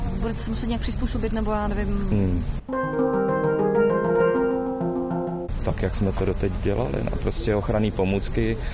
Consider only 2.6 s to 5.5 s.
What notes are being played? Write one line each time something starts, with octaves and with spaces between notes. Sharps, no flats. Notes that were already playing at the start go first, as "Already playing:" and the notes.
C4 C5
D#3
A#4
C4
G3 A#4
D#3 C5
D#3 A#4
G3 G#4
G#3 A#4
F3 C5
F3 A#4
A#4
F3 C5
C4 A#4
C4
C4
F3
C4
F3
F3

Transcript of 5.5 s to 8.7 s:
tak, jak jsme to doteď dělali. No, prostě ochranný pomůcky,